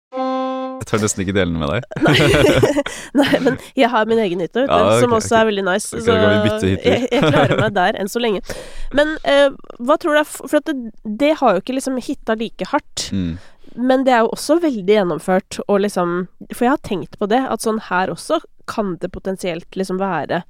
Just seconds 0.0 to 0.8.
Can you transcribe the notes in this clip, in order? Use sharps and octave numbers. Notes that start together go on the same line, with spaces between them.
C4